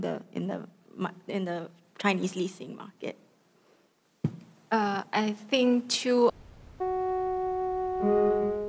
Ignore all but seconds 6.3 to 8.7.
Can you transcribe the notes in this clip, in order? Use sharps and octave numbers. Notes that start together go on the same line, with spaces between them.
F#4
G#3